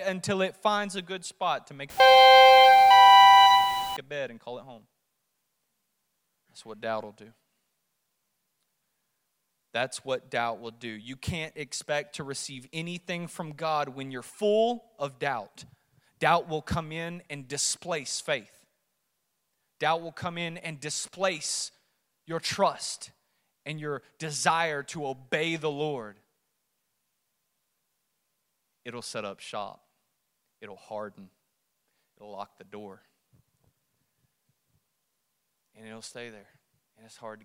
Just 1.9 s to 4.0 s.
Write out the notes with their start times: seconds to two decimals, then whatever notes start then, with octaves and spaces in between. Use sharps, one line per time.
2.00 C5 G5
2.91 B5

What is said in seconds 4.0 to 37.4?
a bed and call it home. That's what doubt will do. That's what doubt will do. You can't expect to receive anything from God when you're full of doubt. Doubt will come in and displace faith. Doubt will come in and displace your trust and your desire to obey the Lord, it'll set up shop, it'll harden, it'll lock the door, and it'll stay there, and it's hard to